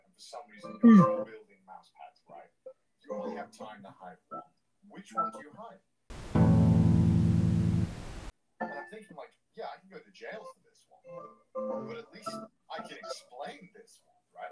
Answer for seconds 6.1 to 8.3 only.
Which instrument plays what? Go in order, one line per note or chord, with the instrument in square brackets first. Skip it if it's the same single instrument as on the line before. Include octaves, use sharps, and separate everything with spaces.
[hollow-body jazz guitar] B1 F2 A2 E3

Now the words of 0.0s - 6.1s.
And for some reason, you're building mouse pads, right? You only have time to hide one. Which one do you hide?